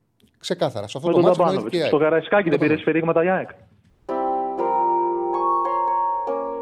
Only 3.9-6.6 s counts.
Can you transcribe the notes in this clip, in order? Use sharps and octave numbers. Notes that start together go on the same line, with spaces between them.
G3 C4 E4
F3 G3 A#4 C6
G#5 C#6
C5 C#5 A#5 C6
C#5
A#3 C#4